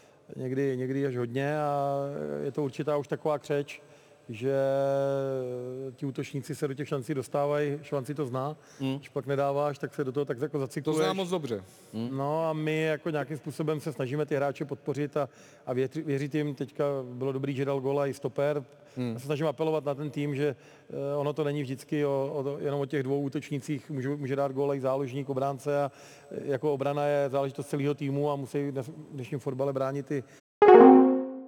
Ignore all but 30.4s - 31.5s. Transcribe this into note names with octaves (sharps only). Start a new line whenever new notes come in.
G#4
F#4
A#3
C4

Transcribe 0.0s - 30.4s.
někdy, někdy až hodně a je to určitá už taková křeč, že ti útočníci se do těch šancí dostávají, Švanci to zná, mm. když pak nedáváš, tak se do toho tak jako zacykluješ. To zná moc dobře. Mm. No a my jako nějakým způsobem se snažíme ty hráče podpořit a, a věřit, věřit jim. Teďka bylo dobrý, že dal gola i stoper. Mm. Já se snažím apelovat na ten tým, že ono to není vždycky o, o, jenom o těch dvou útočnících, může, může dát góla i záložník, obránce a eh, jako obrana je záležitost celého týmu a musí v dnešním fotbale bránit i,